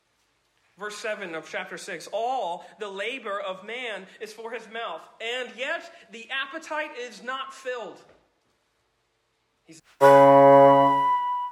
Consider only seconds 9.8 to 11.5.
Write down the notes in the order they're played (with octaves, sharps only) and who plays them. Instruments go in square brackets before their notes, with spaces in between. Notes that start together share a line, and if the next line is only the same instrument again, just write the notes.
[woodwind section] C#3 [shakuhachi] B5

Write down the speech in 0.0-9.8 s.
Verse 7 of chapter 6 All the labor of man is for his mouth, and yet the appetite is not filled. He's